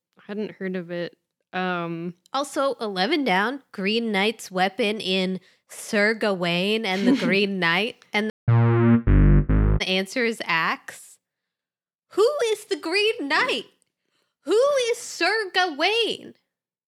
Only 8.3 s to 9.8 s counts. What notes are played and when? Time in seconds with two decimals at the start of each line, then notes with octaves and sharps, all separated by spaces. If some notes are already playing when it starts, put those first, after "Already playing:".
8.48 A#2
9.07 G1
9.49 G#1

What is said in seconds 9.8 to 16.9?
the answer is axe. Who is the Green Knight? Who is Sir Gawain?